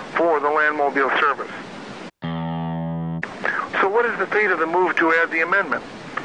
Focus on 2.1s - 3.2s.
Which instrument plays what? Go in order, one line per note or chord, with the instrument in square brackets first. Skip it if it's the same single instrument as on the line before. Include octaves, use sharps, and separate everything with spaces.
[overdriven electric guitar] E2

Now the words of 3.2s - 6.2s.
So what is the fate of the move to add the amendment?